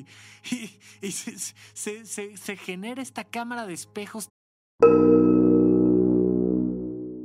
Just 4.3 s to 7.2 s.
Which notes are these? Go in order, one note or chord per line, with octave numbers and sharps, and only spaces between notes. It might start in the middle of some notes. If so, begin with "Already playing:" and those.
B1 A#4